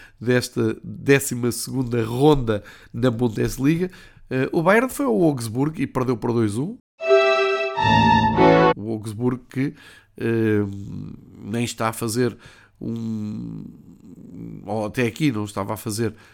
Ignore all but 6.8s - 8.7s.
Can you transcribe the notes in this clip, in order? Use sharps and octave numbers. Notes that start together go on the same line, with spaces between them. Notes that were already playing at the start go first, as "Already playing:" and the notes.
G4 E5 E6
A1 D#2 A5 A#5
E3 C#4 F#4 A4 B4